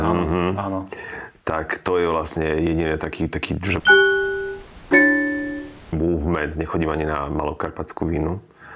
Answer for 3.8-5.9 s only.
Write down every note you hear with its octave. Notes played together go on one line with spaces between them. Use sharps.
G4 G#5 F#6 G7
D4 E4 F#4 C#5 A6 C#7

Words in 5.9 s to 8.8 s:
movement. Nechodím ani na malokarpatskú vínu.